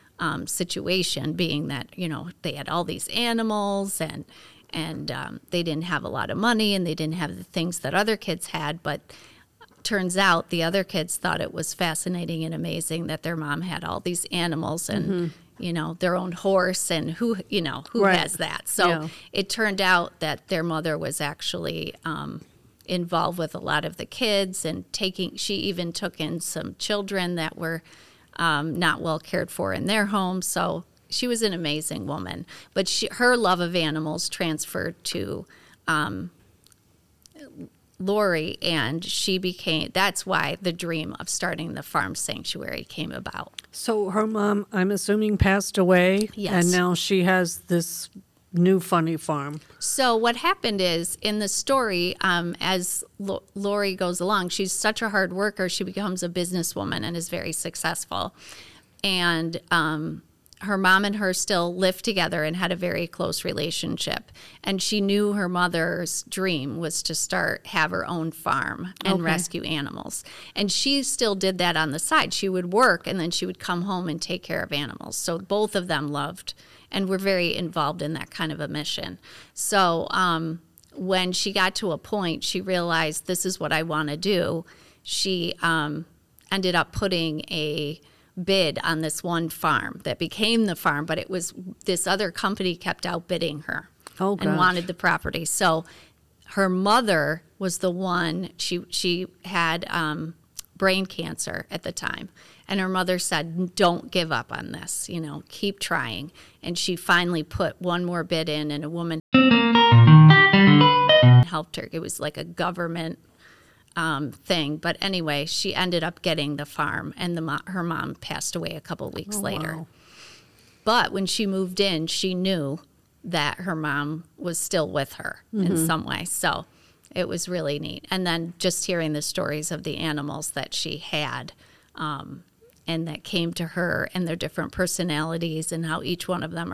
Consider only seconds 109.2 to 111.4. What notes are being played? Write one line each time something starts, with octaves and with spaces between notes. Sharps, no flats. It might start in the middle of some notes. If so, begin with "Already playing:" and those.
C4
A#3
A#4
A#2
D#3
G4
G3
D3
B4
D#5
B2